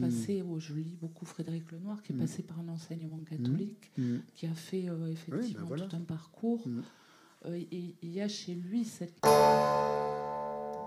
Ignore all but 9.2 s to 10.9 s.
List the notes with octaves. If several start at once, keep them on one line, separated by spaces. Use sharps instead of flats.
D2 D3 D#6